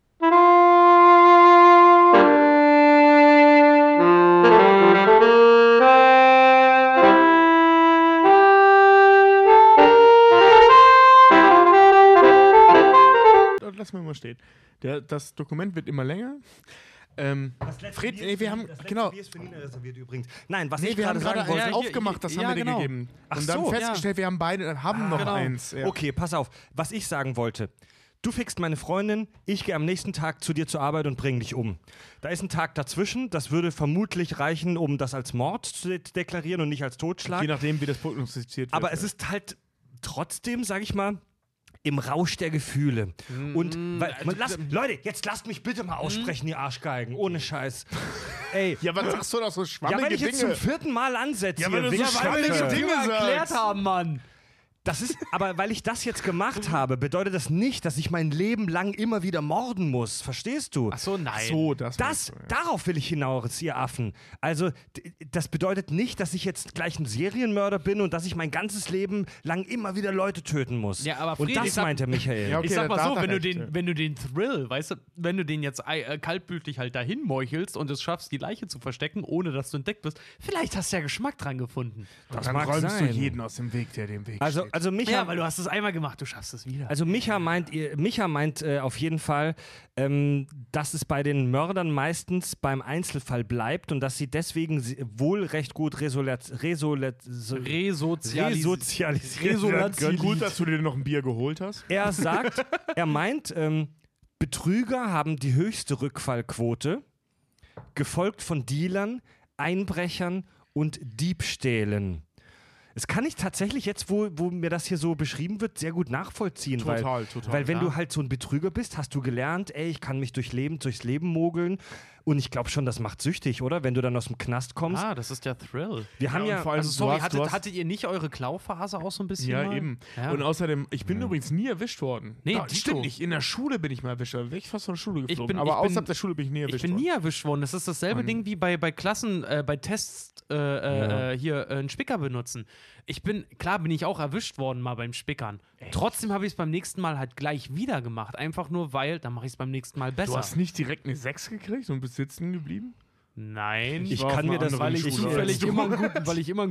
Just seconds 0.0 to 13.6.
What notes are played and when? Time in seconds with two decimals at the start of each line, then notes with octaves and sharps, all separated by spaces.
0.22 E4
0.31 F4
2.13 G3 A#3 D4
3.97 F3
4.44 A#3
4.50 A3
4.58 G3
4.80 F3
4.94 G3
5.06 A3
5.20 A#3
5.80 C4
6.97 F4
7.02 G3 C4 E4
8.25 G4
9.47 A4
9.77 D4 G4 A#4
10.31 F4
10.40 G4
10.50 A4
10.60 A#4
10.69 C5
11.31 G3 C4 E4
11.43 G4
11.50 F4
11.65 F4
11.72 G4
11.92 G4
12.16 F4
12.22 C4 E4 G4
12.53 A4
12.68 F4
12.74 C4 E4 G4
12.93 C5
13.13 A#4
13.24 A4
13.34 G4